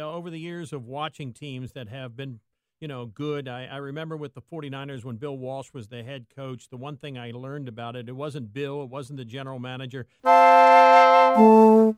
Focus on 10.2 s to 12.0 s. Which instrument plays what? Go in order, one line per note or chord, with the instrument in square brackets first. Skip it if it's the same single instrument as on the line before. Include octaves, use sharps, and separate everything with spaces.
[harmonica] C4 [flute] F5 [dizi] A5
[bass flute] A3 [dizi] A5